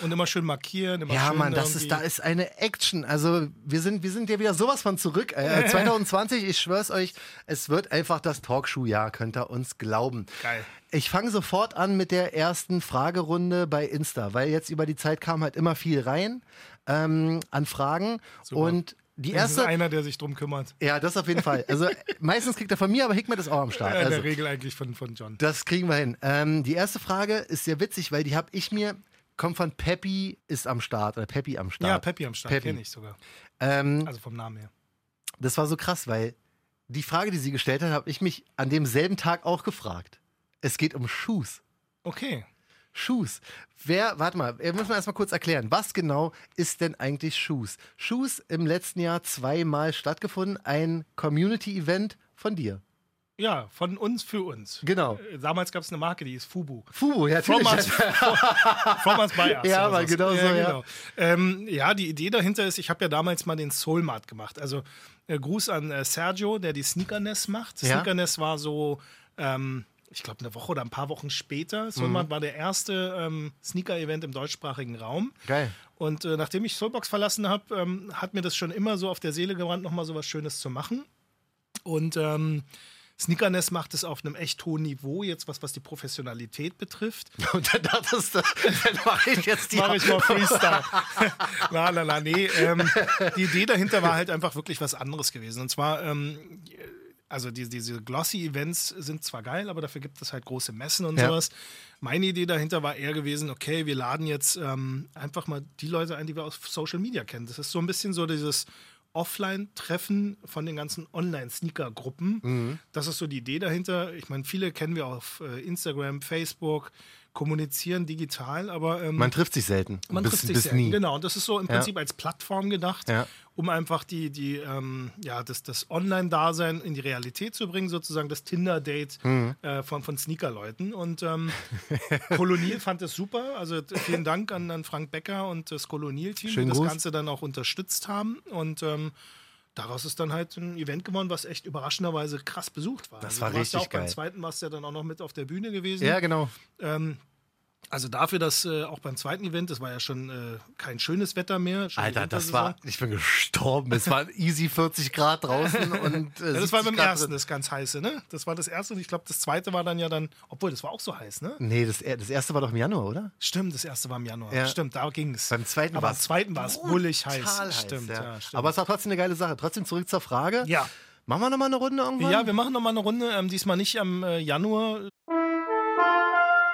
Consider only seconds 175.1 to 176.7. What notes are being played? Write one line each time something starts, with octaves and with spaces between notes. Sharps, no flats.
E4
A4
F4
F5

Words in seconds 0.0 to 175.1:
Und immer schön markieren. Immer Ja, schön Mann, das irgendwie- ist, da ist eine Action. Also wir sind, wir sind ja wieder sowas von zurück. Äh, 2020, ich schwör's euch, es wird einfach das Talkshow-Jahr, könnt ihr uns glauben. Geil. Ich fange sofort an mit der ersten Fragerunde bei Insta, weil jetzt über die Zeit kam halt immer viel rein ähm, an Fragen. Super. Und die Das ist erste. einer, der sich drum kümmert. Ja, das auf jeden Fall. Also meistens kriegt er von mir, aber Hickmet ist auch am Start. Äh, in Also, der Regel eigentlich von, von John. das kriegen wir hin. Ähm, die erste Frage ist sehr witzig, weil die habe ich mir, kommt von Peppy ist am Start oder Peppy am Start. Ja, Peppi am Start, kenne ich sogar. Ähm, Also vom Namen her. das war so krass, weil die Frage, die sie gestellt hat, habe ich mich an demselben Tag auch gefragt. Es geht um Shoes. Okay. Shoes. Wer, warte mal, wir müssen erstmal kurz erklären, was genau ist denn eigentlich Shoes? Shoes im letzten Jahr zweimal stattgefunden, ein Community-Event von dir. Ja, von uns für uns. Genau. Äh, Damals gab es eine Marke, die ist Fubu. Fubu, ja, From natürlich. us, from us by us. Ja, sowas. genau so, ja. Genau. Ähm, ja, die Idee dahinter ist, ich habe ja damals mal den Soulmart gemacht. Also äh, Gruß an äh, Sergio, der die Sneakerness macht. Ja. Sneakerness war so, ähm, ich glaube, eine Woche oder ein paar Wochen später. Soulmart Mhm. war der erste ähm, Sneaker-Event im deutschsprachigen Raum. Geil. Und äh, nachdem ich Soulbox verlassen habe, ähm, hat mir das schon immer so auf der Seele gebrannt, nochmal so was Schönes zu machen. Und ähm, Sneakerness macht es auf einem echt hohen Niveau, jetzt was, was die Professionalität betrifft. Und dann dachtest du, dann mache ich jetzt die. Mache ich mal Freestyle. na, na, na, nee. Ähm, die Idee dahinter war halt einfach wirklich was anderes gewesen. Und zwar, ähm, also die, diese Glossy-Events sind zwar geil, aber dafür gibt es halt große Messen und Ja. sowas. Meine Idee dahinter war eher gewesen, okay, wir laden jetzt ähm, einfach mal die Leute ein, die wir aus Social Media kennen. Das ist so ein bisschen so dieses Offline-Treffen von den ganzen Online-Sneaker-Gruppen. Mhm. Das ist so die Idee dahinter. Ich meine, viele kennen wir auf äh, Instagram, Facebook, kommunizieren digital, aber ähm, Man trifft sich selten. man bis, trifft sich selten. nie. Genau, und das ist so im Prinzip als Plattform gedacht, Ja. um einfach die, die, ähm, ja, das, das Online-Dasein in die Realität zu bringen, sozusagen das Tinder-Date Mhm. äh, von, von Sneaker-Leuten. Und ähm, Kolonial fand es super. Also vielen Dank an, an Frank Becker und das Kolonial-Team, die das. Ganze dann auch unterstützt haben. Und ähm, Daraus ist dann halt ein Event geworden, was echt überraschenderweise krass besucht war. Das also war du warst ja richtig auch beim geil. zweiten warst du ja dann auch noch mit auf der Bühne gewesen. Ja, genau. Ähm, also dafür, dass äh, auch beim zweiten Event, das war ja schon äh, kein schönes Wetter mehr. Alter, das war, ich bin gestorben. Es waren easy 40 Grad draußen und äh, Ja, das war 70 beim Grad ersten drin. das ganz heiße, ne? Das war das erste und ich glaube, das zweite war dann ja dann, obwohl das war auch so heiß, ne? Nee, das, das erste war doch im Januar, oder? Stimmt, das erste war im Januar. Ja. Stimmt, da ging es. Beim zweiten Aber war beim zweiten war es bullig heiß. Total Stimmt, ja. ja. stimmt. Aber es war trotzdem eine geile Sache. Trotzdem zurück zur Frage. Ja. Machen wir nochmal eine Runde irgendwann? Ja, wir machen nochmal eine Runde. Ähm, diesmal nicht am äh, Januar.